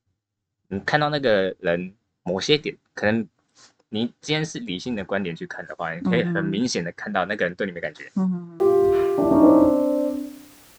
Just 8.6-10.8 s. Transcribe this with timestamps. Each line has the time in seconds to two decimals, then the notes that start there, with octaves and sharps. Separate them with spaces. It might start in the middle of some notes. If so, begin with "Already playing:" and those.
Already playing: F4 G4
9.18 D4 E4
9.30 C#4 D#4
9.43 C4 D4